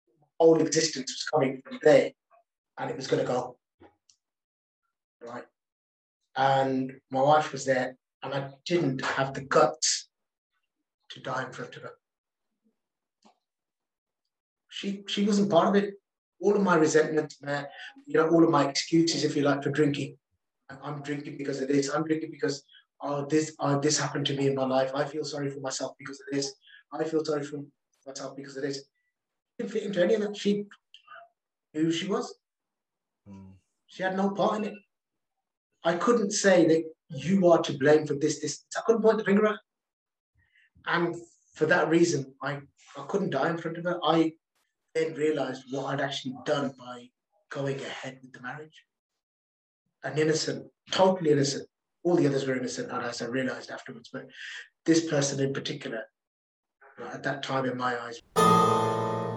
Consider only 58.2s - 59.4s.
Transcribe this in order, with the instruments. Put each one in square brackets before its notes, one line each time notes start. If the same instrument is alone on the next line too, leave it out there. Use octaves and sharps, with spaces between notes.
[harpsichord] A#1 A2 G#4 D#5 A5 C6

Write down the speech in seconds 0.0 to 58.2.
My Whole existence was coming from there, and it was going to go. Right. And my wife was there, and I didn't have the guts to die in front of her. She she wasn't part of it. All of my resentment, uh, you know, all of my excuses, if you like, for drinking. I'm drinking because of this. I'm drinking because oh, this oh, this happened to me in my life. I feel sorry for myself because of this. I feel sorry for myself because of this. She didn't fit into any of it. She who she was. Mm. She had no part in it. I couldn't say that you are to blame for this, this. I couldn't point the finger at. And for that reason, I, I couldn't die in front of her. I then realized what I'd actually done by going ahead with the marriage. An innocent, totally innocent all the others were innocent, and as I realized afterwards. But this person in particular, at that time in my eyes,